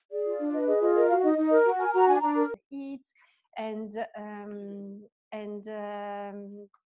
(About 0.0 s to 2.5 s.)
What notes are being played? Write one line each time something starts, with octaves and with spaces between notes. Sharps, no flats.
G#4 D5
F4
D4
B4 D#5
G#4 D#5
F4 D#5
A#4 D#5
F#4 F5
D#4 D#5
D#4
A#4 D#5
F#4
A#4 G#5
F#4 A#5
D4 G#5
D4 A#5
A#4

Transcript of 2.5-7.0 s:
to eat and um, and um,